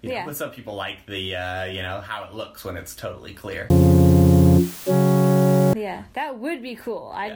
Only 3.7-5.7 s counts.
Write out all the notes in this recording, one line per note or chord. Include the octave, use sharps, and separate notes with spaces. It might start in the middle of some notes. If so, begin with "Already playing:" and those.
Already playing: F2 C#3 F3
C#3 F#3 C#4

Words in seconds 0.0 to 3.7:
you know, Yeah. But some people like the uh, you know how it looks when it's totally clear.